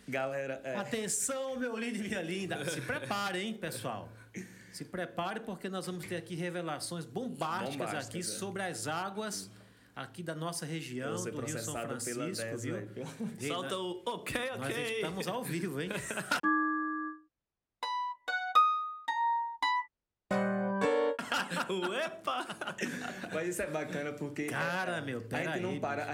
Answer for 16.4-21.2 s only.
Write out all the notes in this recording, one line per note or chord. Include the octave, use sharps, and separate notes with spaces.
D#4 D6 G#6
B5
F#5
D#6
A#5
B5
A#2 G3 G#3 C5 D#5 F#5
B3 D4 A4 A#4 C#5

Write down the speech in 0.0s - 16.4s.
Galera, é, Atenção, meu lindo e minha linda. Se prepare, hein, pessoal. Se prepare porque nós vamos ter aqui revelações bombásticas, Bombásticas, aqui é. sobre as águas aqui da nossa região, do Rio São processado pela Francisco, 10, viu? velho. Ei, Solta nós- o ok, Nós ok. estamos ao vivo, hein?